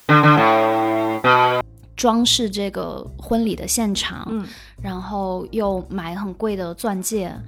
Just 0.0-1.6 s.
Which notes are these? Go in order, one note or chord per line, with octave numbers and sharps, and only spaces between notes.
D3
D3
A2
B2